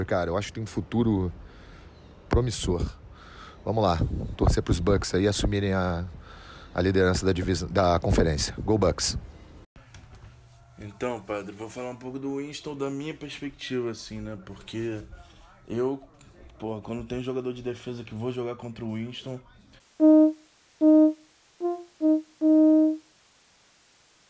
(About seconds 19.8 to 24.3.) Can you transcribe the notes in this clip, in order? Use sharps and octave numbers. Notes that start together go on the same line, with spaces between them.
D#4
D#4
F4
D#4
D#4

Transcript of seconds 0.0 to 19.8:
cara. Eu acho que tem um futuro promissor. Vamos lá, torcer para os Bucks aí assumirem a, a liderança da, divisa, da conferência. Go Bucks. Então, padre, vou falar um pouco do Winston da minha perspectiva, assim, né? Porque eu porra, quando tem jogador de defesa que vou jogar contra o Winston,